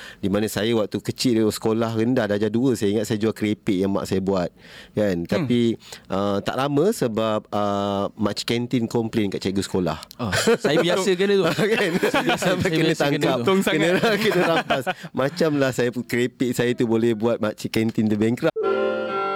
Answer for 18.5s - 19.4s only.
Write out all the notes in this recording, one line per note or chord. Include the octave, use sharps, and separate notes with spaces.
A4
A2 G3 C4 F4 G4
D3 G3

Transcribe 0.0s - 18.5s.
Di mana saya waktu kecil Sekolah rendah darjah 2 Saya ingat saya jual keripik Yang mak saya buat kan Tapi uh, tak lama Sebab uh, Makcik kantin komplain Kat cikgu sekolah Oh, saya biasa kena tu. kan Sampai saya kena biasa kena tangkap tu. Untung sangat. Kena, kena rampas Macam lah saya keripik saya tu Boleh buat makcik kantin the bankrupt